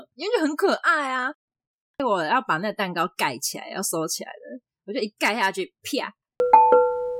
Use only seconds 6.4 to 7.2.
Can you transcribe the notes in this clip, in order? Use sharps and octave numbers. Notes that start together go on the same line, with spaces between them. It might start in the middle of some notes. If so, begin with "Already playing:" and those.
Already playing: B4
A5
B4